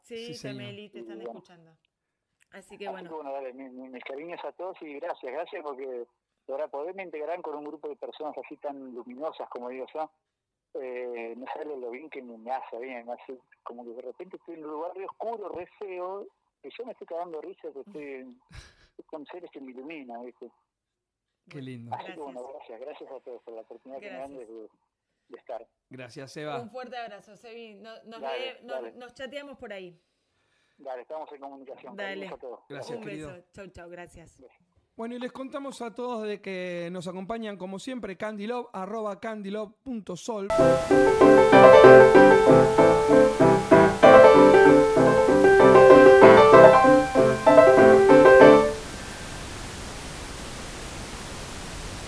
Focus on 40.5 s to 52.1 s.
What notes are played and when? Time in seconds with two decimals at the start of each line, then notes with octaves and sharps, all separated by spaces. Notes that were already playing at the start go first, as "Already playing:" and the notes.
Already playing: E5 A5
40.58 C3 E3 C4
40.90 D3 C4 G4
41.06 A4
41.21 D3 A3 C4 G4 C5
41.38 A4
41.52 C3 G3 C4 D5 G5
41.63 C5 E5
41.73 A4 D5
41.84 C3 A3 C4 G4 C5
42.00 A4
42.15 D3 G3 C4 G4
42.31 A4
42.46 C3 E3 A3 C4
42.78 A2 E3 C4 A4 D5
43.08 D3 A3 C4
43.40 C3 E3 G3
43.71 A2 E3 G3
44.03 A2 A3 C4 D5 G5
44.14 C5 E5
44.24 A4 D5
44.34 D3 G3 C4
44.54 G4
44.65 D3 C4 A4
44.96 C3 E3 A3 C4
45.07 C5
45.17 A4
45.27 D3 G3 C4 G4
45.44 G4
45.59 C3 G3 C4 A4 D5
45.75 G4 C5
45.90 D3 C4 G4 C5
46.06 G4
46.21 A2 G3 C4 A4
46.37 A4 D5
46.52 C3 E3 G3 C5 E5
46.63 E5 A5
46.73 G5 C6
46.84 D3 C4
47.15 C3 A3 C4
47.46 D3 C4 E5 A5
47.57 C5 E5
47.67 G4
47.77 A2 A3 C4 G4
47.93 G4
48.09 D3 C4 A4
48.25 G4 C5
48.40 D3 A3 C4 A4 D5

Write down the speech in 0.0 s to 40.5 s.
Sí, Sí. Cameli, te están Y bueno. escuchando. Así que Así bueno, que bueno, dale, mi- mi- mis cariños a todos y gracias, gracias porque ahora poderme integrar con un grupo de personas así tan luminosas como digo yo, eh, no sabes lo bien que me, me hace bien, me hace como que de repente estoy en un lugar re oscuro, re feo, que yo me estoy cagando de risa, que estoy, estoy con seres que me iluminan, ¿viste? Qué lindo. Así que Gracias. bueno, gracias, gracias a todos por la oportunidad que me dan Gracias. de, de estar. Gracias, Seba. un fuerte abrazo, Sebi. No- nos, Dale, lee- nos- dale. nos chateamos por ahí. Dale, estamos en comunicación. Dale. A todos. Gracias, Un querido. beso. Chau, chau, gracias. Bueno, y les contamos a todos de que nos acompañan como siempre Candylove, arroba candylove.sol,